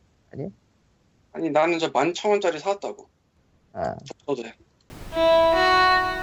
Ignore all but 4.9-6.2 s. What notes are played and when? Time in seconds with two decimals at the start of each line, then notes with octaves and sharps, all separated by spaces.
5.14 E4
5.55 F#4